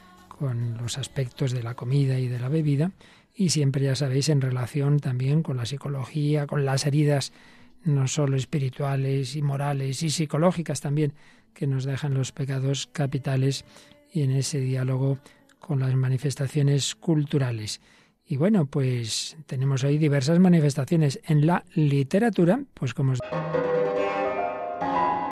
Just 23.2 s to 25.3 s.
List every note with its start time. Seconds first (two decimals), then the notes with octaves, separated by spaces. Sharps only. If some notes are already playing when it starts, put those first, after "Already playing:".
Already playing: D#5
23.32 D#2 D#3 C5
23.53 F2 F3 B4
23.64 G2 G3
23.74 G2 G3
23.85 G2 G3
23.96 G2 G3 C5
24.25 D#5
24.38 F5
24.81 F2 F3 G#5
24.95 B5
25.10 G#5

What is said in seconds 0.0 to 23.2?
con los aspectos de la comida y de la bebida, y siempre ya sabéis en relación también con la psicología, con las heridas no solo espirituales y morales y psicológicas también que nos dejan los pecados capitales y en ese diálogo con las manifestaciones culturales. Y bueno, pues tenemos hoy diversas manifestaciones en la literatura, pues como os